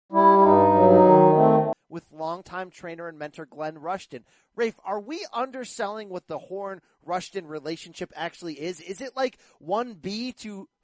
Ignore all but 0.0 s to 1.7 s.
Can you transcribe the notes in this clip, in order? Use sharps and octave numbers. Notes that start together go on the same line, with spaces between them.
G3 E4
E4
G2 D#4
F#3
D#4
D#3
A3 C4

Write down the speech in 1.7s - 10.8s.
with longtime trainer and mentor Glenn Rushton. Rafe, are we underselling what the Horn Rushton relationship actually is? Is it like 1B to